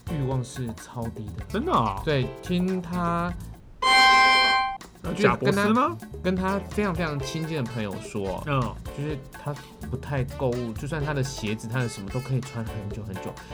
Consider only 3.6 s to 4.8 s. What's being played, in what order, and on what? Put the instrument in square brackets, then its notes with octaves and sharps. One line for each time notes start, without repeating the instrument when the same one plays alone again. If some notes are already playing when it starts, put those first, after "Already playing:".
[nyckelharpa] G5 C6